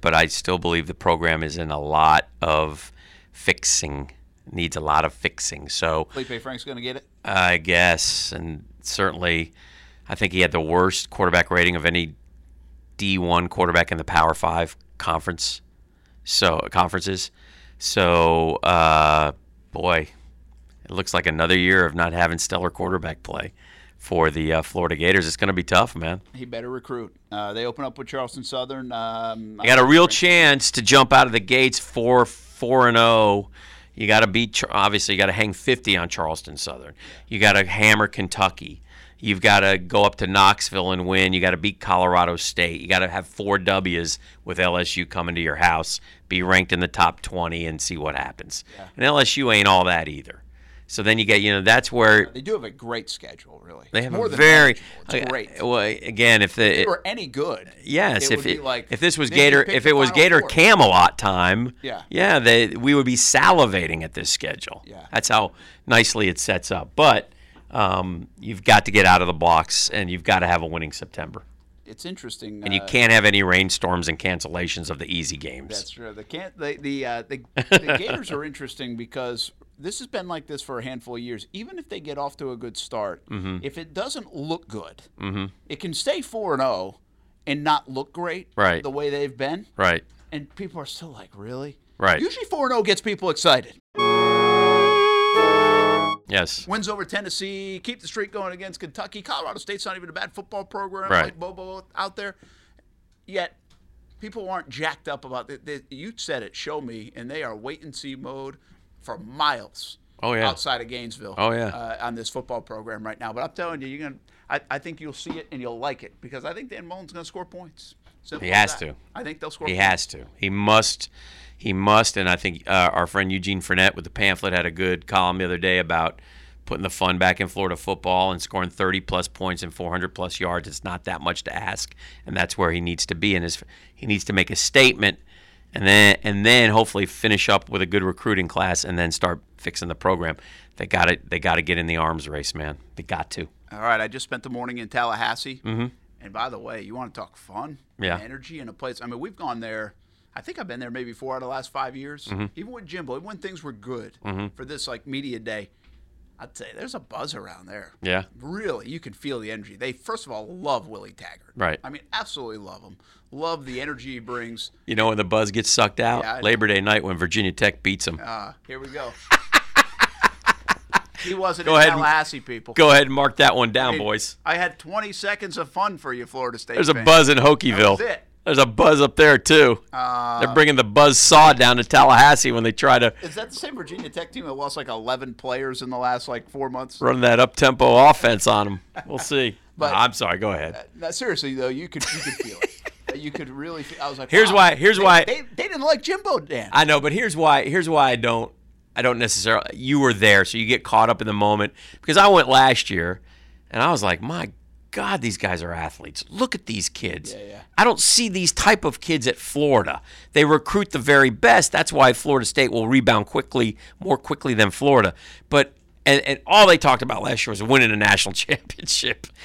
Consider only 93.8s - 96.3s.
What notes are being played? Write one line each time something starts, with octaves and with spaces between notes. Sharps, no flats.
A#2 F#3 G#4 C#6
G#2 E3 A4